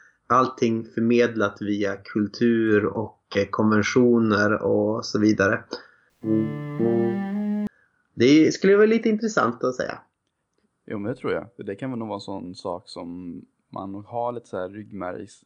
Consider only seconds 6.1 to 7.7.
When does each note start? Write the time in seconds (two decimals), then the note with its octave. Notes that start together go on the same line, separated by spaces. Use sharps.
6.24 A2 D3
6.79 A#2 G3
7.34 G#3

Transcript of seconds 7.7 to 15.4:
Det skulle vara lite intressant att säga. Jo, men det tror jag. För det kan väl nog vara en sån sak som man har lite så här ryggmärgs...